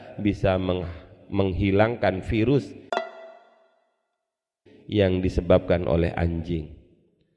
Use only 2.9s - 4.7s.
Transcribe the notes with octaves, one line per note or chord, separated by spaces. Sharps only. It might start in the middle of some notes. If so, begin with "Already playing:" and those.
E5 F5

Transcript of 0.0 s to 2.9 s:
bisa meng menghilangkan virus